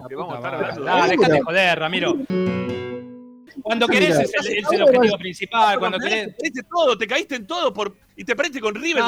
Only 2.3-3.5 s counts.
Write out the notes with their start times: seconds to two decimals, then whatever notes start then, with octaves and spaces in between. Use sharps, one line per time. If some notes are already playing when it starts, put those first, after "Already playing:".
Already playing: F#3 A4
2.46 B2
2.69 B2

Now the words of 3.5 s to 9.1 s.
Cuando querés es el, es el objetivo principal, cuando querés. te caíste en todo por, y te perdiste con River No.